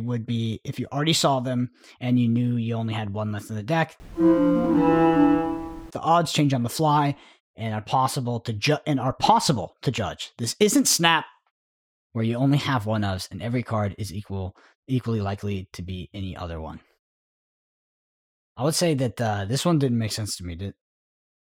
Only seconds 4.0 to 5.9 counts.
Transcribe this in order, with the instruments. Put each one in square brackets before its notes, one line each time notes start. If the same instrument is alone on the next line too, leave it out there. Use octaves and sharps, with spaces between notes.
[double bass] F3 [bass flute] E4
[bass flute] D4
A#3
E4
[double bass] E3 [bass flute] D4
[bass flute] F4
E4
D4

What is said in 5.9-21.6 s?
The odds change on the fly and are possible to ju- and are possible to judge. This isn't Snap, where you only have one of, and every card is equal equally likely to be any other one. I would say that uh, this one didn't make sense to me. Did,